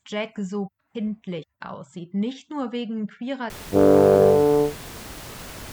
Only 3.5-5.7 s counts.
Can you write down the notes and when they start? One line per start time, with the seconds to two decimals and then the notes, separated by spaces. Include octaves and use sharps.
3.74 G2 D3
4.18 D3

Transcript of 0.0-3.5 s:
Jack so kindlich aussieht. Nicht nur wegen queerer